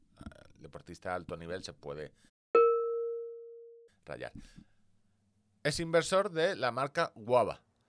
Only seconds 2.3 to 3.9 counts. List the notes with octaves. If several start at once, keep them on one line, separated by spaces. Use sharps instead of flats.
A#4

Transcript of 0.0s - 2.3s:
eh, el deportista de alto nivel se puede